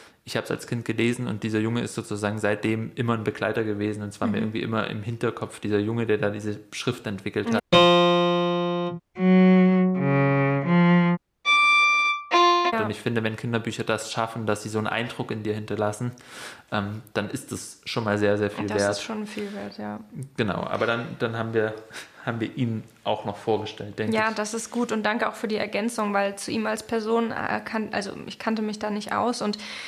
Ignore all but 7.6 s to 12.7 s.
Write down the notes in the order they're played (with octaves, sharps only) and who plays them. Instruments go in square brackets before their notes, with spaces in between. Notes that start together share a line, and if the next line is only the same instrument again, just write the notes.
[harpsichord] F3
[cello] F#3
C#3
F3
[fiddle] D6
F4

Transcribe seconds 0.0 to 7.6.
ich habe es als Kind gelesen und dieser Junge ist sozusagen seitdem immer ein Begleiter gewesen und zwar mhm. mir irgendwie immer im Hinterkopf dieser Junge, der da diese Schrift entwickelt hat.